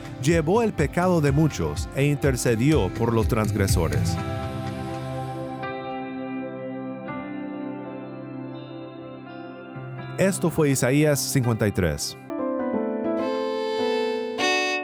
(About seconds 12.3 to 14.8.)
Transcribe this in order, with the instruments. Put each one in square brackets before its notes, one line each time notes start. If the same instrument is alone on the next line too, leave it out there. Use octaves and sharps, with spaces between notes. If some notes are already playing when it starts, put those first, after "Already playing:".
Already playing: [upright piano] D4 E4 D5 E5
C4 C5
B3 B4
A3 A4
E4 E5
[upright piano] C4 C5 [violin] A4
[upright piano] B3 B4
[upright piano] D4 D5 [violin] F#4